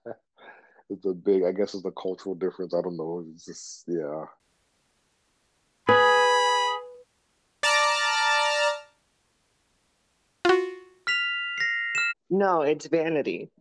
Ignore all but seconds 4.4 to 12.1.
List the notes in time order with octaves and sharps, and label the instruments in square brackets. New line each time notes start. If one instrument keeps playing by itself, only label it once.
[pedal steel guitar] G#4 [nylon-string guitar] B4 [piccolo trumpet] B5
[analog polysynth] D5 A5 A#5 D6 F6
[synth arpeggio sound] F4 F#4
[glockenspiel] F6 B6 F7
A#6 C7
F6 E7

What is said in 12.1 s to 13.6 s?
No, it's vanity.